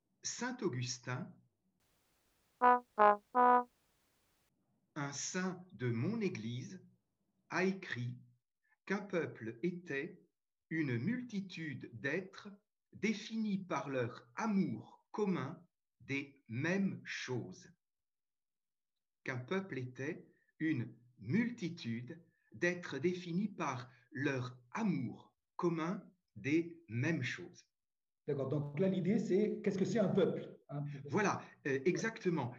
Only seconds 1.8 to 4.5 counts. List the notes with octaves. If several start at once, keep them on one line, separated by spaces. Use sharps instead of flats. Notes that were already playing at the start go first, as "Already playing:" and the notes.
B3
G#3
B3